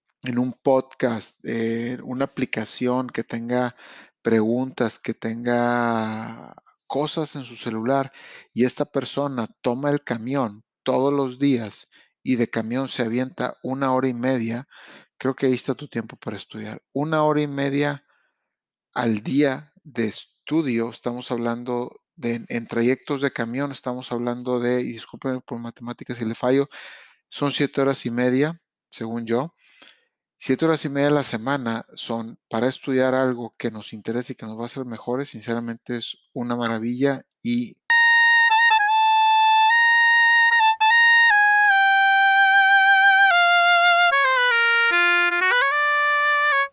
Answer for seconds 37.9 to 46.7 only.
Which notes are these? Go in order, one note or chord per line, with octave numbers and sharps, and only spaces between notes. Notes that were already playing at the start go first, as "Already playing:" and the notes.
Already playing: A#5
A5
A#5
A5
G#5
A5
A#5
A#5
A5
A5
A#5
G#5
G5
F5
C#5
C5
B4
A#4
F4
F4
F#4
B4
C#5
D5
C#5